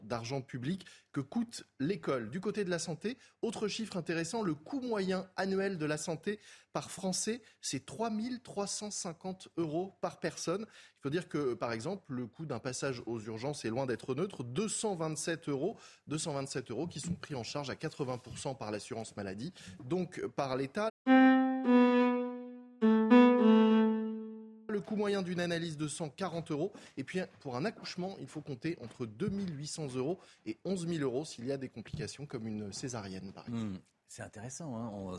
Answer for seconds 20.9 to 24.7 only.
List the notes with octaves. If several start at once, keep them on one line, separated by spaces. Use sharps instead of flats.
C4
B3
A3
B3
A3